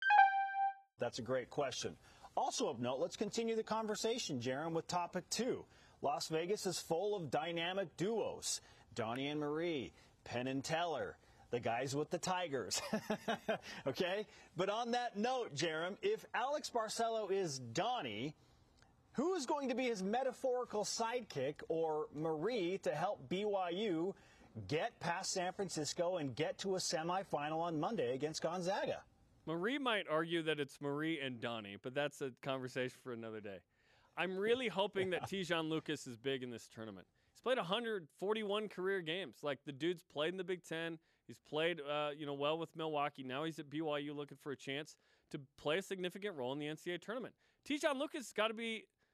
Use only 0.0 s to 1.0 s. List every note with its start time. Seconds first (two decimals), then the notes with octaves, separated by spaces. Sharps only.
0.02 G6
0.10 G#5
0.18 G5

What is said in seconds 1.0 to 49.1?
That's a great question. Also of note, let's continue the conversation, Jarom, with topic two. Las Vegas is full of dynamic duos. Donnie and Marie, Penn and Teller, the guys with the Tigers. okay? But on that note, Jarom, if Alex Barcelo is Donnie, who is going to be his metaphorical sidekick or Marie to help BYU get past San Francisco and get to a semifinal on Monday against Gonzaga? Marie might argue that it's Marie and Donnie, but that's a conversation for another day. I'm really hoping that Te'Jon Lucas is big in this tournament. He's played 141 career games. Like the dude's played in the Big Ten. He's played, uh, you know, well with Milwaukee. Now he's at BYU looking for a chance to play a significant role in the NCAA tournament. Te'Jon Lucas has got to be